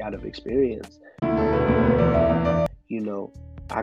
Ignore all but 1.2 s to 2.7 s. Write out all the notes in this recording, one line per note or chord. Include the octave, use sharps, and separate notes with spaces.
D2 E4
E1 A4
E1 B4
D2
B3 B4
E2 D5
E2 E5
E2
D5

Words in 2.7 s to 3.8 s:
You know, I